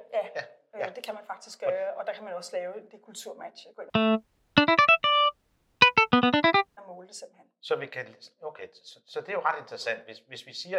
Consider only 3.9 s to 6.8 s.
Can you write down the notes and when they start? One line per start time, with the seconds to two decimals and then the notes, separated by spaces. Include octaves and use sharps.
3.95 A3
4.58 D4
4.68 E4
4.79 D5
4.89 E5
5.04 D5
5.82 B4
5.98 A4
6.13 B3
6.23 B3
6.34 D4
6.44 E4
6.54 G4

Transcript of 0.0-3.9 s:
ja. ja. Ja. Ja. Det kan man faktisk gøre, og der kan man også lave det kulturmatch, gå ind